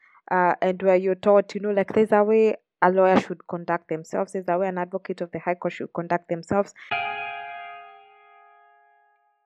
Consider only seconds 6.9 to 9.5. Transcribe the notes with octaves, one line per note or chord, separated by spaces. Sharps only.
G#4 F5 G5